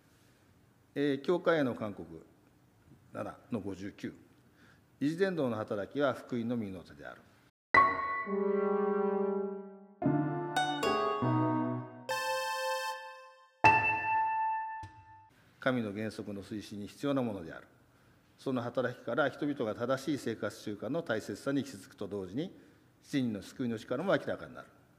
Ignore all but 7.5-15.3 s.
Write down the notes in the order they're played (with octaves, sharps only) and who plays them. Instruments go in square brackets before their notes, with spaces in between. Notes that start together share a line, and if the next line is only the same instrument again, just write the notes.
[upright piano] C#6 B6
[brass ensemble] G3 G#3
[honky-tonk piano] D3 D#4 F4 [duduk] D4
[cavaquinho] F#5
[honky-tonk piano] A3 G4 [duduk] G#4 [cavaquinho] C#5
[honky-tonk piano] B2 E5 [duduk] D#4
[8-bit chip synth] C5 A5
[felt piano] A5 E7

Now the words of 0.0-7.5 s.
えー、教会への勧告 7の59 維持伝道の働きは福音の身の手である。